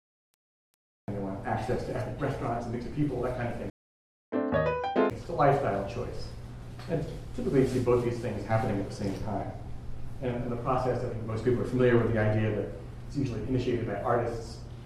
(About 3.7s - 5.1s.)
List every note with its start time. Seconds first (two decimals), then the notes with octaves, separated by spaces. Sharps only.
4.32 A3 C4 D4
4.52 D#2 C#5 D#5
4.66 B4
4.84 G5
4.96 G#3 C4 F4 A4 E5